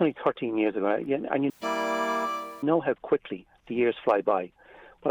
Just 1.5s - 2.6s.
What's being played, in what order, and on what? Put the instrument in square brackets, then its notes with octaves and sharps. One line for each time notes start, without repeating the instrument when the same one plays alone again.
[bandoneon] G3 A#3 E4 [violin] D5